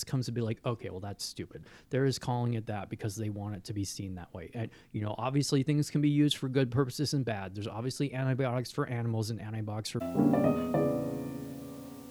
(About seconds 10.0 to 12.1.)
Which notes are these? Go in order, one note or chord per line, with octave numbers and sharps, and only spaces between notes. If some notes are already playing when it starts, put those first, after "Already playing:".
Already playing: F2 E5
D3 G3 A#3 C#4
D5
E2 D#5
C#3 E3 D5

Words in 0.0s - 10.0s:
comes to be like, okay, well, that's stupid. They're just calling it that because they want it to be seen that way. And, you know, obviously things can be used for good purposes and bad. There's obviously antibiotics for animals and antibiotics for